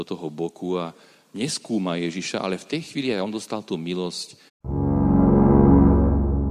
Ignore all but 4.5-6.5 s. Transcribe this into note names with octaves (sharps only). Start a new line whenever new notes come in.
F#1 C#2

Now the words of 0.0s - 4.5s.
do toho boku a neskúma Ježiša, ale v tej chvíli aj on dostal tú milosť,